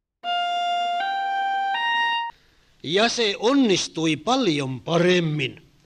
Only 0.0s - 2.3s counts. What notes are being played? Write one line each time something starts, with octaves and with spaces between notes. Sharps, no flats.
F5
G5
A#5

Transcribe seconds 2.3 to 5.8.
Ja se onnistui paljon paremmin